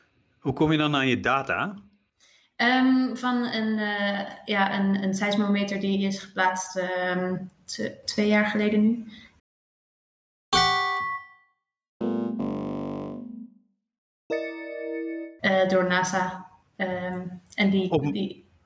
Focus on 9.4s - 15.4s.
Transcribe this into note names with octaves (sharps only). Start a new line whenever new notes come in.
G4 F#5 C#6 B6
A#2 G3 A3 B3
G1
E4 A#4 D5 D#5 A6 C#7